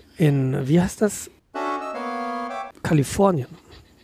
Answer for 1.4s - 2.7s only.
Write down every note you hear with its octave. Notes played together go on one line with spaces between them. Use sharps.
C#4 D4 F#4 A4 E5 F#6
D#5 E6
A#3 B3 C#5 F5
C#5 E5 G5 D6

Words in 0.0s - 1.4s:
in wie heißt das?